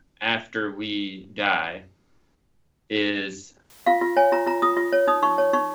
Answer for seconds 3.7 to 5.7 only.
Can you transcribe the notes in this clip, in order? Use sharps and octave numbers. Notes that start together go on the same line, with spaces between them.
F4 F5
F4
C#5 G#5
F4 A#5
F4 A#5
F4 D#6
F4
C#5
D#4 D#6
D#4 C#6
C#5
D#4 C#6